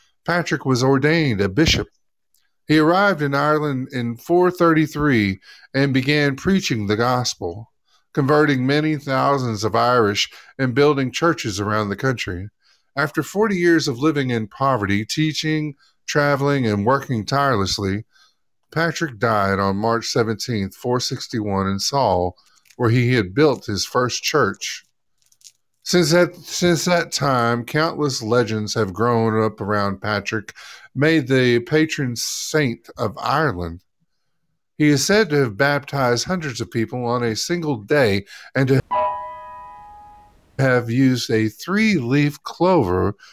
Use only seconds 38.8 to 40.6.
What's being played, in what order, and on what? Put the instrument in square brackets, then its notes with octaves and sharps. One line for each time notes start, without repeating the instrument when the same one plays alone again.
[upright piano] D#5 G#5 B5